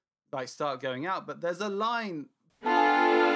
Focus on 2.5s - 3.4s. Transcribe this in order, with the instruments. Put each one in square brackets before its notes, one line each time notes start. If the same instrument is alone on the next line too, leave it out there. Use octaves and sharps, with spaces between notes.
[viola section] B3 D4 F4 A4 [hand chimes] A5
[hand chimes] G#5
G5 A5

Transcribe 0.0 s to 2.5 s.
like start going out. But there's a line